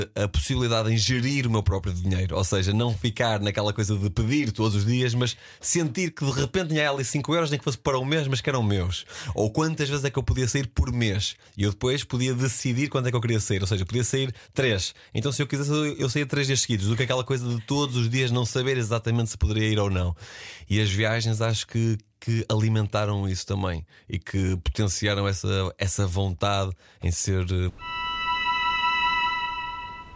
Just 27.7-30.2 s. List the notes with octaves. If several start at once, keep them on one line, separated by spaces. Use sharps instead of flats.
B5 E6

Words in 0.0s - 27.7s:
a possibilidade de gerir o meu próprio dinheiro. Ou seja, não ficar naquela coisa de pedir todos os dias, mas sentir que de repente tinha ali 5 euros, nem que fosse para um mês, mas que eram meus. Ou quantas vezes é que eu podia sair por mês. E eu depois podia decidir quando é que eu queria sair. Ou seja, podia sair 3. Então se eu quisesse, eu saía 3 dias seguidos, do que aquela coisa de todos os dias não saber exatamente se poderia ir ou não. E as viagens acho que que alimentaram isso também e que potenciaram essa, essa vontade em ser,